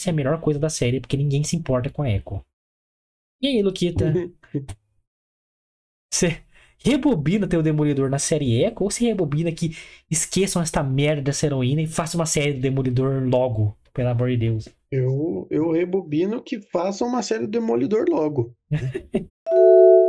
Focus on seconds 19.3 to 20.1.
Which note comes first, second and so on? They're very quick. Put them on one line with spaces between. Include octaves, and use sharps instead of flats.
E5 F#4 A4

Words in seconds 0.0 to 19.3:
ser a melhor coisa da série, porque ninguém se importa com a Echo. E aí, Luquita? Você rebobina teu Demolidor na série Echo ou você rebobina que esqueçam esta merda dessa heroína e faça uma série do Demolidor logo, pelo amor de Deus? Eu, eu rebobino que façam uma série do Demolidor logo.